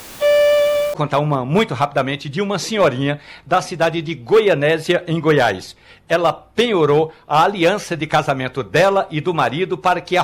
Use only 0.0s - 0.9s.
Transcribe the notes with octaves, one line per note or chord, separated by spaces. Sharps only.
D5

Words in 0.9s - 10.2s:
contar uma muito rapidamente de uma senhorinha da cidade de Goianésia, em Goiás. Ela penhorou a aliança de casamento dela e do marido para que a